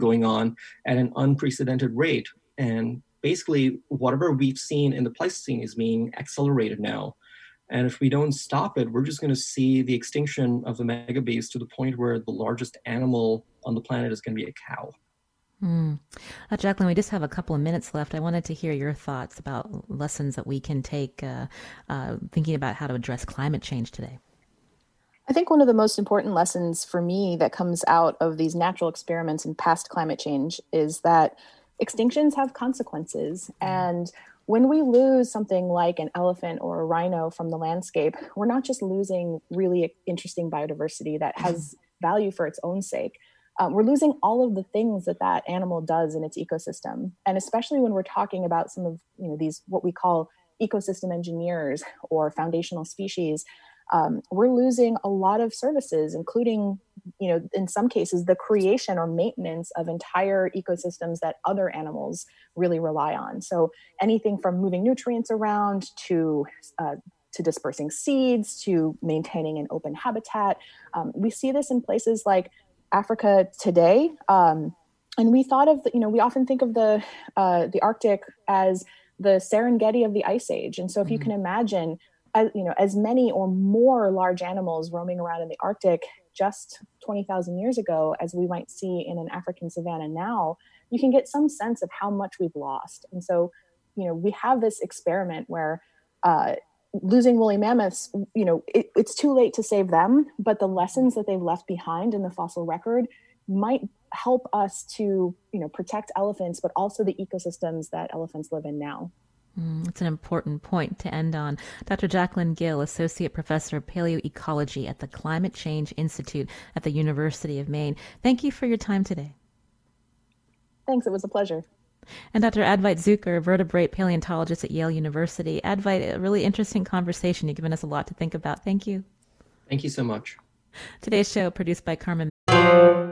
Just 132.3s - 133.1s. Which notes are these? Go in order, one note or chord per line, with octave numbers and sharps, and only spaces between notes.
F3 F#3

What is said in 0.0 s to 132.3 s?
going on at an unprecedented rate. And basically whatever we've seen in the Pleistocene is being accelerated now. And if we don't stop it, we're just going to see the extinction of the megabeast to the point where the largest animal on the planet is going to be a cow. Mm. Uh, Jacqueline, we just have a couple of minutes left. I wanted to hear your thoughts about lessons that we can take uh, uh, thinking about how to address climate change today. I think one of the most important lessons for me that comes out of these natural experiments and past climate change is that extinctions have consequences. Mm-hmm. And when we lose something like an elephant or a rhino from the landscape, we're not just losing really interesting biodiversity that has mm-hmm. value for its own sake. Um, we're losing all of the things that that animal does in its ecosystem, and especially when we're talking about some of you know these what we call ecosystem engineers or foundational species um, we're losing a lot of services, including, you know, in some cases, the creation or maintenance of entire ecosystems that other animals really rely on. So anything from moving nutrients around to uh, to dispersing seeds to maintaining an open habitat. Um, we see this in places like Africa today. Um, and we thought of, you know, we often think of the uh, the Arctic as the Serengeti of the Ice Age. And so, if mm-hmm. you can imagine as, you know, as many or more large animals roaming around in the Arctic just 20,000 years ago as we might see in an African savanna now, you can get some sense of how much we've lost. And so, you know, we have this experiment where uh, losing woolly mammoths, you know, it, it's too late to save them, but the lessons that they've left behind in the fossil record might help us to, you know, protect elephants, but also the ecosystems that elephants live in now. Mm, it's an important point to end on. Dr. Jacqueline Gill, Associate Professor of Paleoecology at the Climate Change Institute at the University of Maine. Thank you for your time today. Thanks, it was a pleasure. And Dr. Advait Jukar, vertebrate paleontologist at Yale University. Advait, a really interesting conversation. You've given us a lot to think about. Thank you. Thank you so much. Today's show produced by Carmen